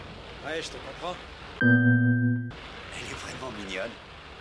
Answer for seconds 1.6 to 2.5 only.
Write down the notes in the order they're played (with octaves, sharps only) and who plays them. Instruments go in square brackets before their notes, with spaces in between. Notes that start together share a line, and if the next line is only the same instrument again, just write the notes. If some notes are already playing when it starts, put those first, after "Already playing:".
[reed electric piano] A#2 B3 G6